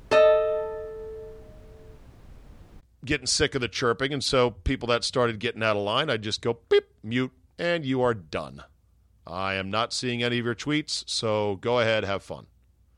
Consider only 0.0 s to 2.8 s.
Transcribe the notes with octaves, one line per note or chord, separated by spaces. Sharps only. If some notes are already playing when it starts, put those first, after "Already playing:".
A4 D#5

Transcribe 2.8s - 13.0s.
getting sick of the chirping, and so people that started getting out of line, I'd just go beep, mute, and you are done. I am not seeing any of your tweets, so go ahead, have fun.